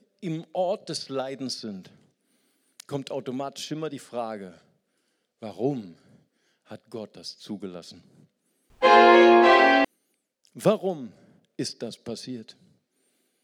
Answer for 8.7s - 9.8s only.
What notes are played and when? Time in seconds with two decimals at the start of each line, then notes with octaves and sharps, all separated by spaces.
8.83 A#3 F4 G#4 C5
9.13 C#5
9.43 C#4 G4 C5 E5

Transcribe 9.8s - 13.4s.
Warum ist das passiert?